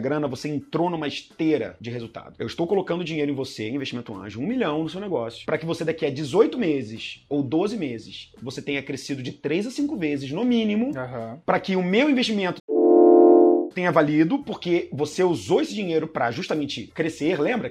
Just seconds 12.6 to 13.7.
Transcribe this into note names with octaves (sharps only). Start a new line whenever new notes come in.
C4 D4 D#4 F4 A4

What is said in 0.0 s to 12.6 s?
a grana, você entrou numa esteira de resultado. Eu estou colocando dinheiro em você, investimento anjo, um milhão no seu negócio, para que você daqui a 18 meses ou 12 meses, você tenha crescido de 3 a 5 vezes, no mínimo, Aham. para que o meu investimento